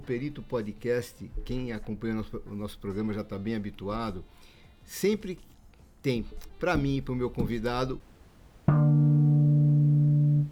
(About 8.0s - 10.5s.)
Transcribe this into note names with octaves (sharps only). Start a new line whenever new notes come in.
D3 A#3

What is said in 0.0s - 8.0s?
Perito Podcast, quem acompanha o nosso, o nosso programa já está bem habituado, sempre tem para mim e para o meu convidado